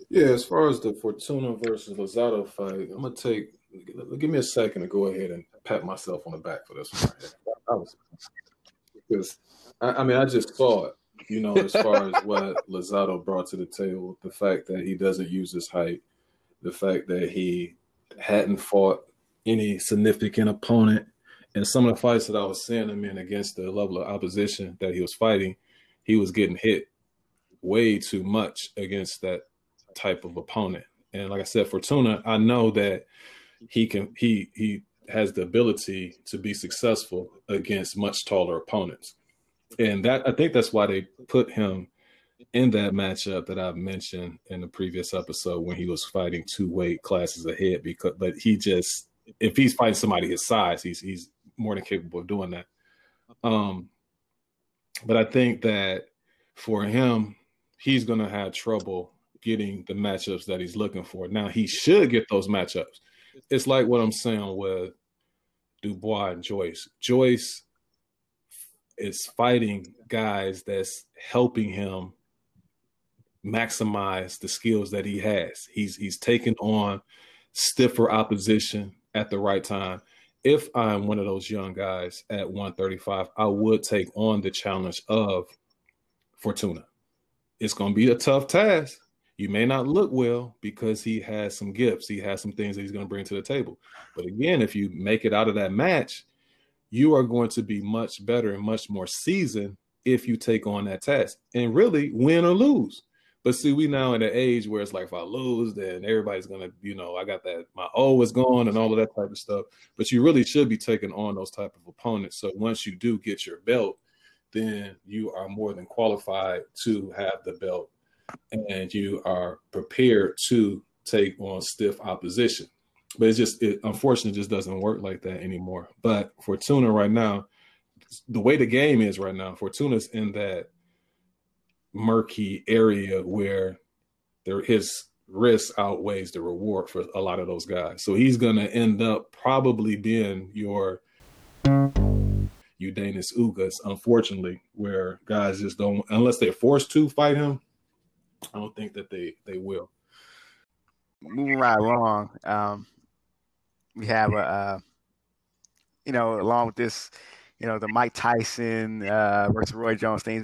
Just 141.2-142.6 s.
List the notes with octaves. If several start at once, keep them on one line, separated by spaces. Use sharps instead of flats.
C#3
G1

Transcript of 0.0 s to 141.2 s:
Yeah, as far as the Fortuna versus Lozado fight, I'm gonna take give me a second to go ahead and pat myself on the back for this one. Right because I, I mean I just saw it you know, as far as what Lozado brought to the table, the fact that he doesn't use his height, the fact that he hadn't fought any significant opponent, and some of the fights that I was seeing him in against the level of opposition that he was fighting, he was getting hit way too much against that type of opponent. And like I said, Fortuna, I know that he can he he has the ability to be successful against much taller opponents and that I think that's why they put him in that matchup that I've mentioned in the previous episode when he was fighting two weight classes ahead. Because, but he just if he's fighting somebody his size, he's he's more than capable of doing that. Um, but I think that for him, he's going to have trouble getting the matchups that he's looking for. Now he should get those matchups. It's like what I'm saying with Dubois and Joyce. Joyce is fighting guys that's helping him maximize the skills that he has. He's he's taking on stiffer opposition at the right time. If I'm one of those young guys at 135, I would take on the challenge of Fortuna. It's going to be a tough task. You may not look well because he has some gifts. He has some things that he's going to bring to the table. But again, if you make it out of that match, you are going to be much better and much more seasoned if you take on that task and really win or lose. But see, we now in an age where it's like if I lose, then everybody's gonna, you know, I got that my O is gone and all of that type of stuff. But you really should be taking on those type of opponents. So once you do get your belt, then you are more than qualified to have the belt and you are prepared to take on stiff opposition but it's just it unfortunately just doesn't work like that anymore. But Fortuna right now, the way the game is right now, Fortuna's in that murky area where there his risk outweighs the reward for a lot of those guys. So he's gonna end up probably being your